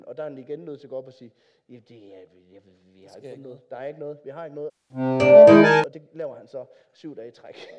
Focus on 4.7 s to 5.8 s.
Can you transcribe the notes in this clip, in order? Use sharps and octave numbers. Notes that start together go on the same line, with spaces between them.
C3
D4
A3
D#3 G#3 E4
A#4 G#5 A5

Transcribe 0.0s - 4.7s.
Og der er han igen nødt til at gå op og sige, ja, det er, jeg, vi har ikke noget. Der er ikke noget. Vi har ikke noget.